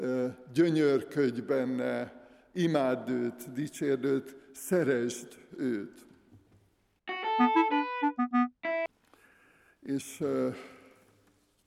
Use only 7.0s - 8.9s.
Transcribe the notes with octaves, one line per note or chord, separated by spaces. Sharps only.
F#4
A4
B3
E4
D4 B4
D4
B3
B3
E4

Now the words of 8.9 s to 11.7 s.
És